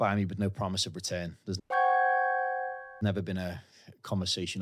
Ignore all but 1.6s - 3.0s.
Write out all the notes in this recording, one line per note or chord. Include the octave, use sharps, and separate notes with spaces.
C5 F#5 G5 C#6 G6 G#6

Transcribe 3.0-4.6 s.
never been a conversation